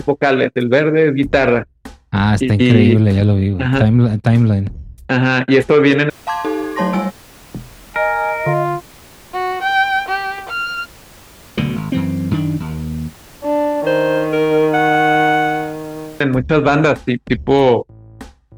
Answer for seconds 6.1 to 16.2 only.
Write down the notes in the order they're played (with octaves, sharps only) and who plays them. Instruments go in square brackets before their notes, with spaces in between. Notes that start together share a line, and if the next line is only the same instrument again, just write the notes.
[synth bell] F5 A5 C6 D6 G#6
D#4 G4 A4
F#3 A3 C#5 A5 C6 A#6
G3 G#5 E6 D7
[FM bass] E1
[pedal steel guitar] A#4 [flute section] D#5 [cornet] G#5
[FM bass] D3 [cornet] F4
[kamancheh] F#4
G5
G4
F6
[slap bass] F#1 D2 B2 D3
G#1
F#2 E3 C4
F#2 D#3 D4
D#2
[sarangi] D4
[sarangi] D#3 [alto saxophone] C5
[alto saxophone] A#4
F#5